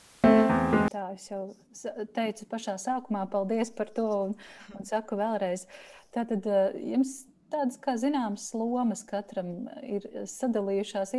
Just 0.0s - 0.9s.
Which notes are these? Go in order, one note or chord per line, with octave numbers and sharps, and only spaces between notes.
A3 C4
E2
G#3